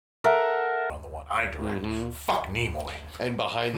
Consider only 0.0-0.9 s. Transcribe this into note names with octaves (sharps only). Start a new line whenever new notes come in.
A4 A#4 E5 F#5